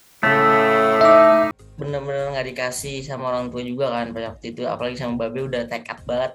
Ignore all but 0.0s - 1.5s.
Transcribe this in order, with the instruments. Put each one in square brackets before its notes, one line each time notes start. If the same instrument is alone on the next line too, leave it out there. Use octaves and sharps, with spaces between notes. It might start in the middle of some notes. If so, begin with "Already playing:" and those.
[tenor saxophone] A2 [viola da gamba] C#3 [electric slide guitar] A3
[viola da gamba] D#4 [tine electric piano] E5 D6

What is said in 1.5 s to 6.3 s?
bener-bener nggak dikasih sama orang tua juga kan pada waktu itu. Apalagi sama babe udah tekad banget.